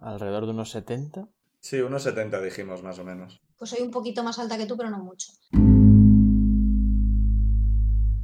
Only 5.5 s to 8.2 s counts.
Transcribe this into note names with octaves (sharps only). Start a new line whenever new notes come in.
G#1 D4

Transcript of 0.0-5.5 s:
¿Alrededor de unos 70? Sí, unos 70 dijimos más o menos. Pues soy un poquito más alta que tú, pero no mucho.